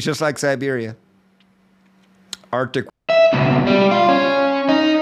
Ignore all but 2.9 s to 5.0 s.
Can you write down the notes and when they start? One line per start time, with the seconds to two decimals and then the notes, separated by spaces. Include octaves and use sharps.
3.10 E5
3.33 C#2 B2
3.67 G3
3.91 F4
4.09 C#4
4.69 D#4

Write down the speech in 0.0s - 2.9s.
just like Siberia. Arctic